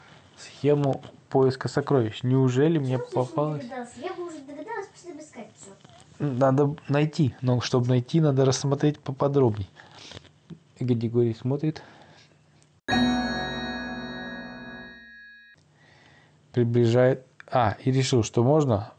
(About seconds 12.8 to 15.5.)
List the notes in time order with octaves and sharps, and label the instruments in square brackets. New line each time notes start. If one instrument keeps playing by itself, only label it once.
[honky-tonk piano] F#1 B1 F#5 [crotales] G#6 A#6 D#7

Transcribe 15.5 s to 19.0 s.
приближает. А, и решил, что можно.